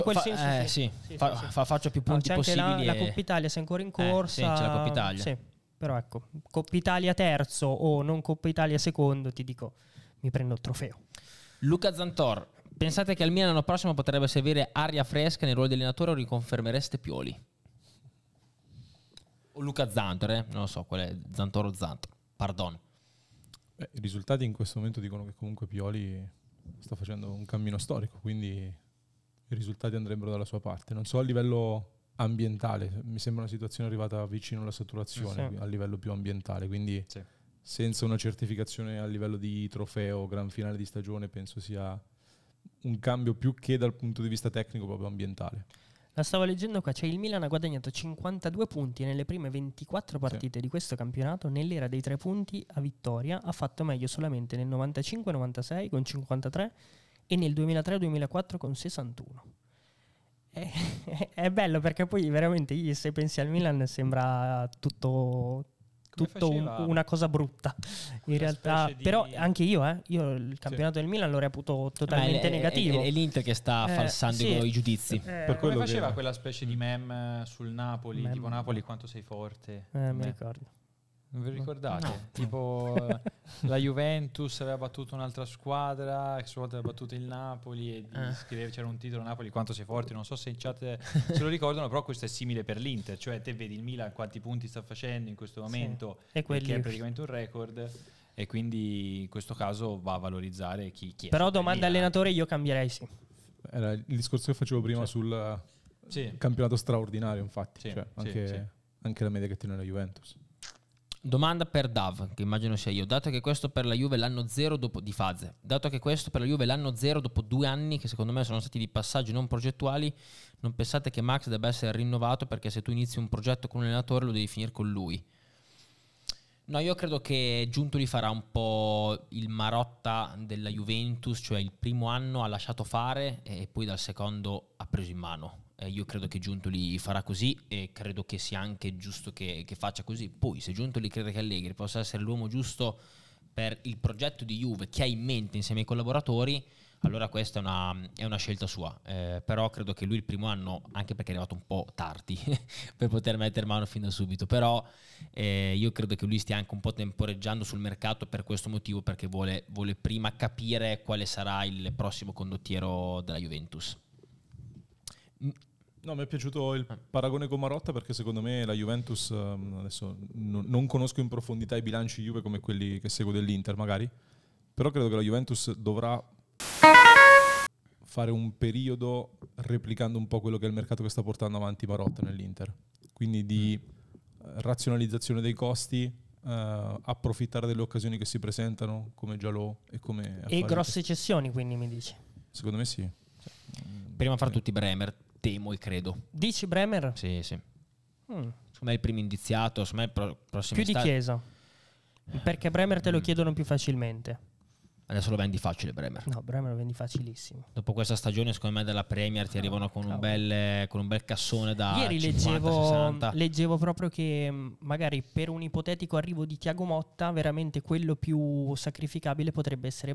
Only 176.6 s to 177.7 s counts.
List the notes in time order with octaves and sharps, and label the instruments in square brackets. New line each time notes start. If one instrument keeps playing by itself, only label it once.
[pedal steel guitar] D#4
B4
A#4
C#5